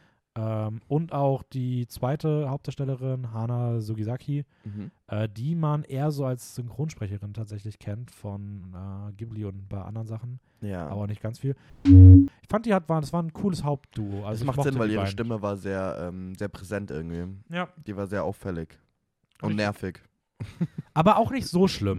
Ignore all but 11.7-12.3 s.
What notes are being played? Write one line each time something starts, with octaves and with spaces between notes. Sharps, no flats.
F#2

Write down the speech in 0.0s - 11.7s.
Ähm, und auch die zweite Hauptdarstellerin, Hana Sugisaki, Mhm. äh, die man eher so als Synchronsprecherin tatsächlich kennt von äh, Ghibli und bei anderen Sachen, Ja. aber nicht ganz viel.